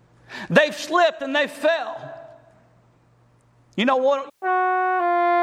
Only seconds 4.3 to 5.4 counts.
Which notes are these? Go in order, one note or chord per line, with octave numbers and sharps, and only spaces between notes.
F#4
F4